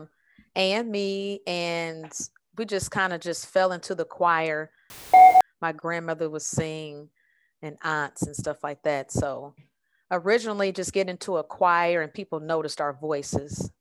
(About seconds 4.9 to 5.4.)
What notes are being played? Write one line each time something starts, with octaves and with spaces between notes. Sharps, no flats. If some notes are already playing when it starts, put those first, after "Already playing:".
F#5